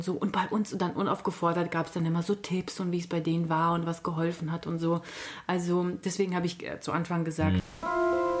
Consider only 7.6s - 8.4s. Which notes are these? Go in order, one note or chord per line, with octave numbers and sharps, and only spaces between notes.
E4 F4
C5